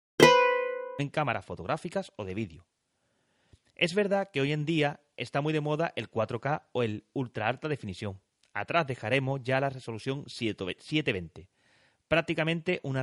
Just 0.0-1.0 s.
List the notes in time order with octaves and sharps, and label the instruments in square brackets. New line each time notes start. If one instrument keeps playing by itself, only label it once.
[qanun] B4 C5